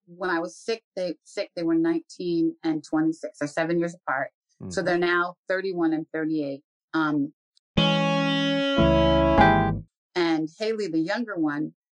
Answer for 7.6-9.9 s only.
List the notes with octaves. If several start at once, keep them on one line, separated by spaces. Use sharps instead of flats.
E3 G#3 C#4
C#2 E3 A3 E4
G#1 E3 G#3 A#3 G4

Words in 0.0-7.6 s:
When I was sick, they sick. They were 19 and 26. They're seven years apart. Mm. So they're now 31 and 38. Um,